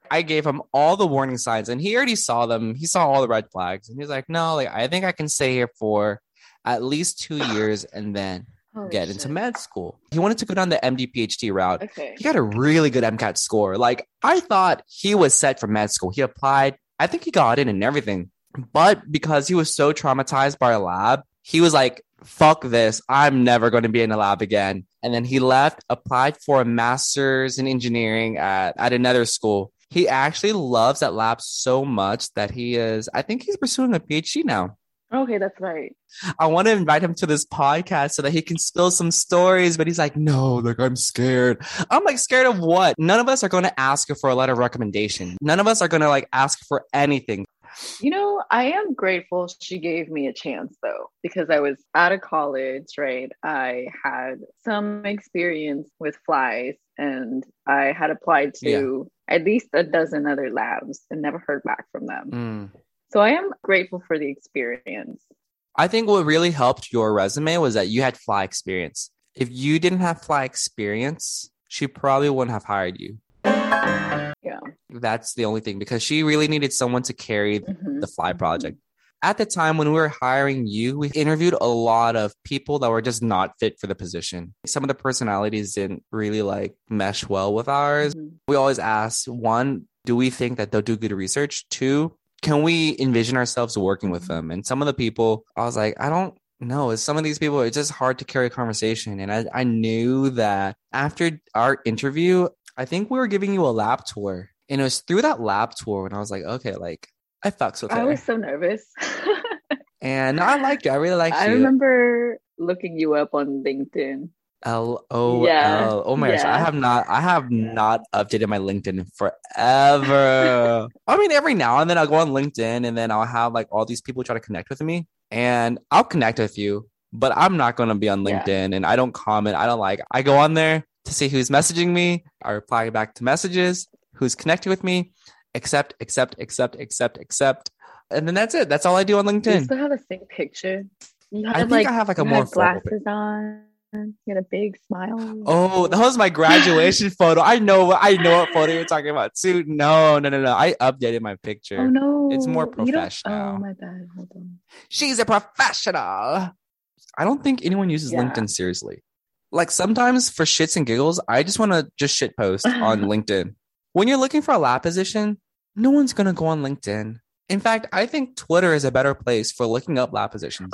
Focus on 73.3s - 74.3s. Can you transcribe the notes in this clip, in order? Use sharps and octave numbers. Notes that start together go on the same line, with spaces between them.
G#3 A3 C4 D4 C5 C#5
E5 G#5 C6 C#6 G6 G#6
G#1 G2 C5
D3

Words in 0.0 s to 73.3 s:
I gave him all the warning signs, and he already saw them. He saw all the red flags, and he's like, "No, like I think I can stay here for at least two years, and then Holy get into med school." He wanted to go down the MD PhD route. Okay. He got a really good MCAT score. Like I thought he was set for med school. He applied. I think he got in and everything. But because he was so traumatized by a lab, he was like, fuck this. I'm never going to be in a lab again. And then he left, applied for a master's in engineering at, at another school. He actually loves that lab so much that he is, I think he's pursuing a PhD now. Okay, that's right. I want to invite him to this podcast so that he can spill some stories, but he's like, no, like I'm scared. I'm like, scared of what? None of us are going to ask for a letter of recommendation. None of us are going to like ask for anything. You know, I am grateful she gave me a chance though, because I was out of college, right? I had some experience with flies and I had applied to at least a dozen other labs and never heard back from them. Mm. So I am grateful for the experience. I think what really helped your resume was that you had fly experience. If you didn't have fly experience, she probably wouldn't have hired you.